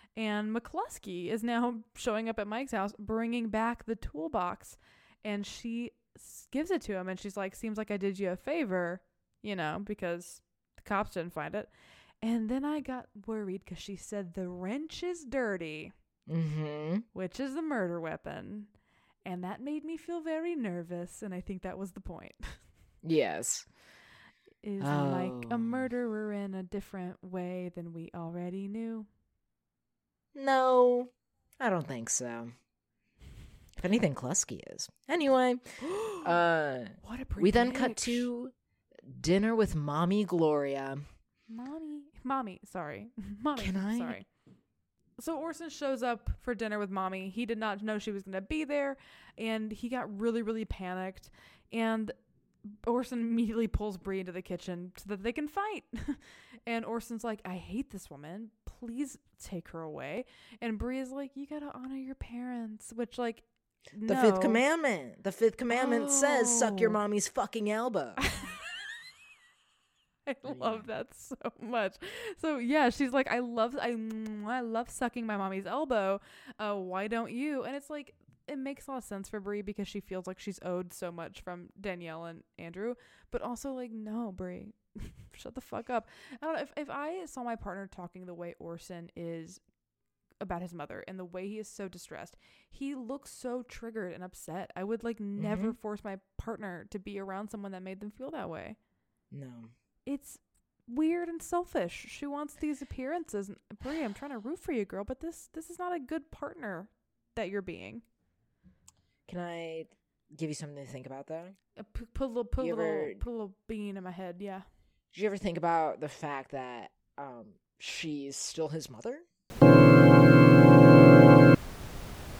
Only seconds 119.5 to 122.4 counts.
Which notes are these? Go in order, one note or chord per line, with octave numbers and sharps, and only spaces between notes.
B2 D3 E3 C#4 C5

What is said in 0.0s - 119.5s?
and McCluskey is now showing up at Mike's house, bringing back the toolbox, and she gives it to him, and she's like, "Seems like I did you a favor, you know, because the cops didn't find it." And then I got worried because she said the wrench is dirty, Mm-hmm. which is the murder weapon, and that made me feel very nervous, and I think that was the point. Yes. is Oh. a murderer in a different way than we already knew? No, I don't think so. If anything, Klusky is. Anyway, uh, What a we then cut to dinner with Mommy Gloria. mommy, mommy. Sorry, mommy. Can I- Sorry. So Orson shows up for dinner with mommy. He did not know she was going to be there, and he got really, really panicked. And Orson immediately pulls Bree into the kitchen so that they can fight. and Orson's like, "I hate this woman. Please take her away." And Bree is like, "You got to honor your parents," which like. The no. fifth commandment. The fifth commandment says, "Suck your Oh. mommy's fucking elbow." I love that so much. So yeah, she's like, I love, I, I love sucking my mommy's elbow. Uh, why don't you? And it's like, it makes a lot of sense for Bree because she feels like she's owed so much from Danielle and Andrew, but also like, no, Bree, shut the fuck up. I don't know if if I saw my partner talking the way Orson is about his mother and the way he is so distressed. He looks so triggered and upset. I would like never force my partner to be around someone that made them feel that way no. It's weird and selfish. She wants these appearances. Bree, I'm trying to root for you, girl, but this this is not a good partner that you're being. Can I give you something to think about, though? Uh, Put, put a little put a little ever- put a little bean in my head. Yeah. Did you ever think about the fact that um, she's still his mother?